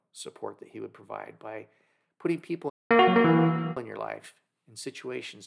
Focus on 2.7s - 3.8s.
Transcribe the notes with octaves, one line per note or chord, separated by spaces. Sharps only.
A#3
F#4
F#3
A#3
E3